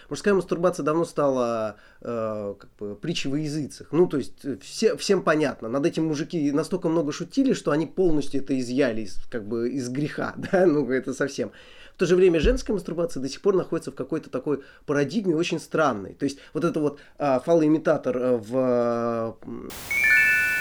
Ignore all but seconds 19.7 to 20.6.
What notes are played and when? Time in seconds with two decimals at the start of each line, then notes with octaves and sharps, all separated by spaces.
19.91 C#7
19.97 D7
20.04 A6
20.10 F#6
20.17 E7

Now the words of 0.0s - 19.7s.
Мужская мастурбация давно стала э, как бы притчей во языцах. Ну, то есть все, всем понятно. Над этим мужики настолько много шутили, что они полностью это изъяли из, как бы из греха. Да? Ну, это совсем. В то же время женская мастурбация до сих пор находится в какой-то такой парадигме очень странной. То есть вот это вот а, фалоимитатор э, в,